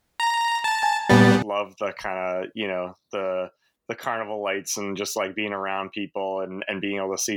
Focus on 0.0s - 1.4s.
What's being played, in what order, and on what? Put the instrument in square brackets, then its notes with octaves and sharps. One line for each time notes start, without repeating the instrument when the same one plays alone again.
[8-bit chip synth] A#5
A5
[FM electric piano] G#5
[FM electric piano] A#2 A6 [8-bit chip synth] G3 B3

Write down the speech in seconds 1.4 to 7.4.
love the kind of you know the the carnival lights and just like being around people and, and being able to see